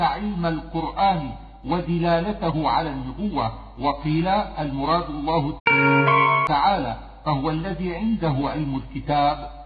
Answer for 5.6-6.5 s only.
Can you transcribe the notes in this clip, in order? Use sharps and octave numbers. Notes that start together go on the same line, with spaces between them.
C#3 A#4
E5 C6 C#6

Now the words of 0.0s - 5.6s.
علم القرآن ودلالته على النبوة. وقيل المراد الله